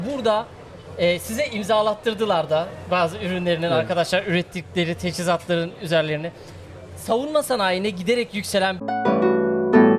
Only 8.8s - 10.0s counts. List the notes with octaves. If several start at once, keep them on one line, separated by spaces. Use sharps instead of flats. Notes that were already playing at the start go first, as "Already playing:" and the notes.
Already playing: A2 C#4
F#5
G2 E3 A3 C#4 B4
F#4
A2 E3 G3 B3 A4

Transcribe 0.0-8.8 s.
burada e, size imzalattırdılar da bazı ürünlerinin Evet. arkadaşlar ürettikleri teçhizatların üzerlerine. Savunma sanayine giderek yükselen